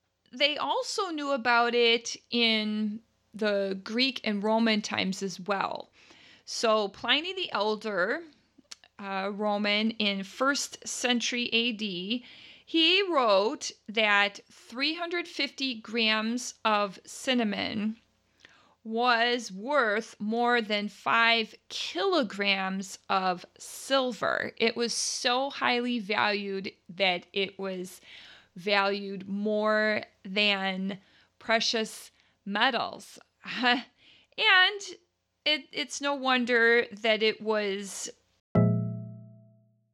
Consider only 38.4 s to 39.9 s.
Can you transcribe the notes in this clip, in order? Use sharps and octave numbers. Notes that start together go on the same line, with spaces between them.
A#2 F3 G#3 E5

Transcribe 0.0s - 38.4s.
they also knew about it in the Greek and Roman times as well. So Pliny the Elder, uh, Roman in first century AD, he wrote that 350 grams of cinnamon was worth more than five kilograms of silver. It was so highly valued that it was valued more than precious metals. and it, it's no wonder that it was